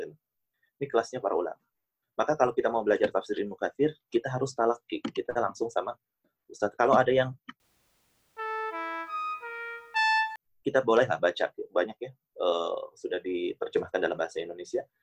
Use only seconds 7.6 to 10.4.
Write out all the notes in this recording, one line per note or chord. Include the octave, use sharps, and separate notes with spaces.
A4
E4
D#6
A#4
A5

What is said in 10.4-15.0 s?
kita boleh nggak baca, banyak ya, uh, sudah diterjemahkan dalam bahasa Indonesia.